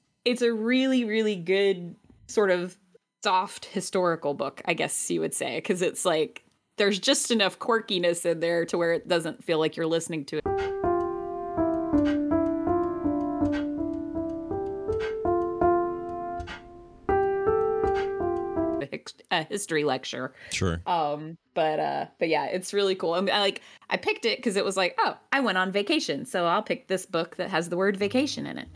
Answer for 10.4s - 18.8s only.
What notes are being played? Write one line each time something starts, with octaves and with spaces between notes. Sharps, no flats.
G4
F4
E4
D4
E4
F4
D4
D4
E4
E4
G4
A4
F4
F4
G4
A4
G4
F4
E4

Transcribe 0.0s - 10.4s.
it's a really really good sort of soft historical book, I guess you would say, because it's like there's just enough quirkiness in there to where it doesn't feel like you're listening to